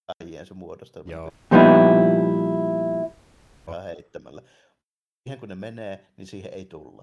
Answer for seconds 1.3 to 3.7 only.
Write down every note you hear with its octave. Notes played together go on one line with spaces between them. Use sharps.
A#2 F3 G3 B3 D#4 E4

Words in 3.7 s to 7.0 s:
ihan heittämällä. Ihan kun ne menee, niin siihen ei tulla.